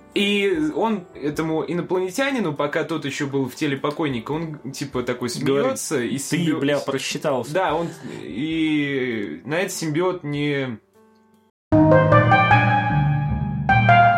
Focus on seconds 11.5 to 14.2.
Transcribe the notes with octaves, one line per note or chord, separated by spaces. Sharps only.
G#2 D#3 A#3 D#4
C5
A#2 F3 G#3 D5
G5
A#2 G3 D4 G#5
D2 D3 G3 D4
D2 C3 G3
A#2 G3 A#3 G5
F5